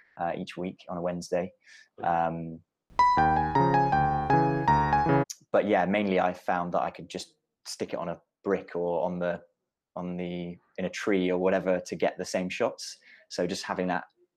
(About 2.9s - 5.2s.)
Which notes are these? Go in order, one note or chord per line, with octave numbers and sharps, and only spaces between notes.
B5
D#2 G5
G#5
C#3 F3 A#5
G#5
D2 G5
C#3 E3 G#5
D2 A#5
G#5
C#3 E3